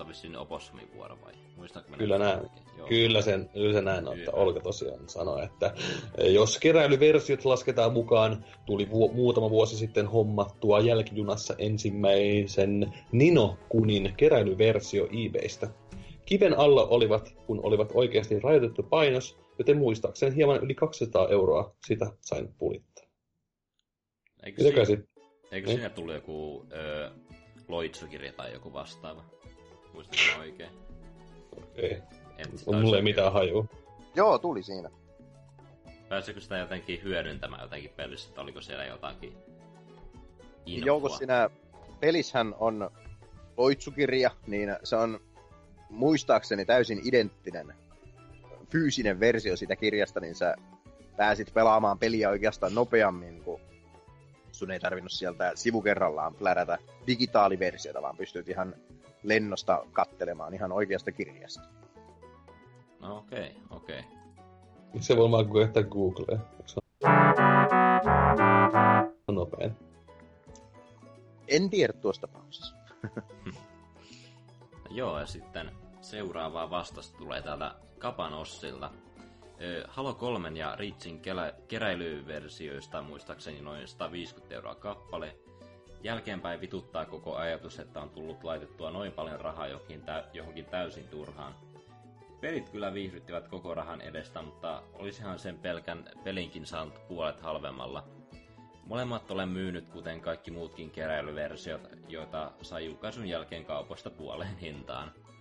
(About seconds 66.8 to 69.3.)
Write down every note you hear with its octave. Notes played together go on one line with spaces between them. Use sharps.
C#3 E3 G3 D4 A4
C#3 G3 B3 F#4
F#3 B3 F#4
D2 C#3 F#3
A2 G3 D4 G4
A2 G3 B3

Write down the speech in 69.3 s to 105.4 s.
on nopein? En tiedä tuosta tapauksessa. Joo, ja sitten seuraavaa vastasta tulee täältä Kapanossilta. Halo 3 ja kelä- keräilyversioista muistaakseni noin 150 euroa kappale. Jälkeenpäin vituttaa koko ajatus, että on tullut laitettua noin paljon rahaa johonkin, tä- johonkin täysin turhaan. Pelit kyllä viihdyttivät koko rahan edestä, mutta olisihan sen pelkän pelinkin saanut puolet halvemmalla. Molemmat olen myynyt, kuten kaikki muutkin keräilyversiot, joita sai julkaisun jälkeen kaupoista puoleen hintaan.